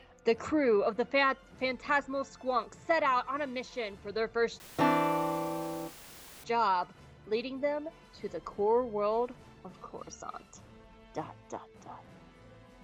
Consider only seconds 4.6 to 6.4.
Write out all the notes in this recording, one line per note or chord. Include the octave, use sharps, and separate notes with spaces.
E3 C4 D4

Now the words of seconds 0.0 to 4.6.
The crew of the Pha- Phantasmal Squonk set out on a mission for their first